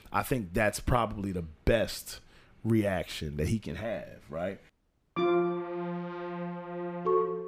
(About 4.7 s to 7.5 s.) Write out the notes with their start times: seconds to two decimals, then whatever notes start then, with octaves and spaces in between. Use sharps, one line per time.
5.16 F3 F4 D6
7.05 F#4 A4 C#6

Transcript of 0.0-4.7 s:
I think that's probably the best reaction that he can have, right?